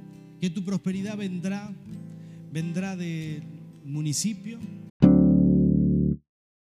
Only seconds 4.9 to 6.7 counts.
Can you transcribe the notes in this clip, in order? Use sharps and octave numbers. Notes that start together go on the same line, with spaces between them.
D2 F#3 C4 D4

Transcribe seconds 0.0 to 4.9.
que tu prosperidad vendrá, vendrá del municipio,